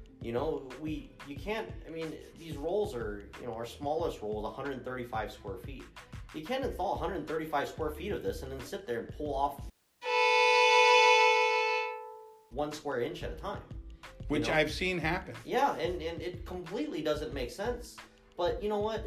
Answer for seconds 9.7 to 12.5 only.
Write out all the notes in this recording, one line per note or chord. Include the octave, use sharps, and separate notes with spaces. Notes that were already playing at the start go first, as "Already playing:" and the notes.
A4 B4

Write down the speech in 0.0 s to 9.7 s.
You know, we you can't. I mean, these rolls are you know our smallest roll is 135 square feet. You can't install 135 square feet of this and then sit there and pull off